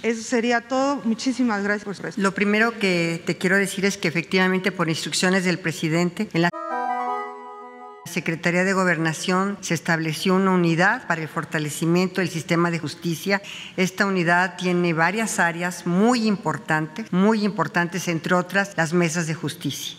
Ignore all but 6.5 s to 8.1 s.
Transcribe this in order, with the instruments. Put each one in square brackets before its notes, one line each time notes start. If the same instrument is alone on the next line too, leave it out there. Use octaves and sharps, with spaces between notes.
[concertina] E4 D#5
B3 G5
B3 B5
C#6
G#4 B5
B3
G#4
B3
G#4